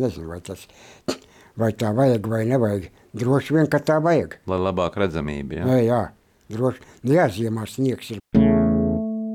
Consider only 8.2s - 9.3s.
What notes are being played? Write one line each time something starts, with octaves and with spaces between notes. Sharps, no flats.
E2 C#3 A3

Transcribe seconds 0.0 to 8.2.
nezinu, vai, tas, vai tā vajag vai nevajag. Droši vien, ka tā vajag. Lai labāk redzamība. Jā. Jā, jā droši. Nu, jā, ziemā sniegs ir